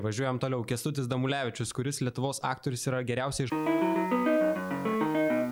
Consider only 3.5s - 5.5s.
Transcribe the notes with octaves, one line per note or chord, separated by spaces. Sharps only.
D#3
E4
F#3
F#3
B3
D#4
F#2
F#2
C#3
A3
D#3
D#4
B2